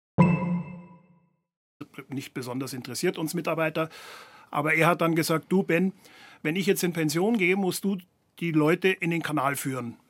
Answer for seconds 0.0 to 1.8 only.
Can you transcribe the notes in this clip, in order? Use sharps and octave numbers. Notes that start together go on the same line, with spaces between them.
D3 F3 B5 C7 E7